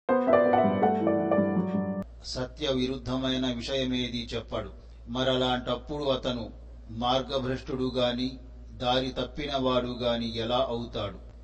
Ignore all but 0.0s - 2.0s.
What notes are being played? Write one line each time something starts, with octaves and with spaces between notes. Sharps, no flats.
B3 C5
B3 E5
D5
B3
F#5
E5
G2
A3 F#5
E3
D5
E3
D5
G2
F#3
G2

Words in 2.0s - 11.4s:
సత్య విరుద్ధమైన విషయమేది చెప్పడు. మరలాంటప్పుడు అతను మార్గభ్రష్టుడు గాని దారి తప్పినవాడు గాని ఎలా అవుతాడు